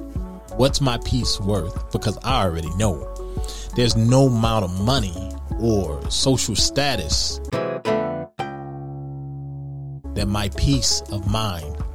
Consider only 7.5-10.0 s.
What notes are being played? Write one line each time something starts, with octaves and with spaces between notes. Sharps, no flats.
C3 E3 F#3 G#3
F2 D3 A3 B3 B4
C#2 G5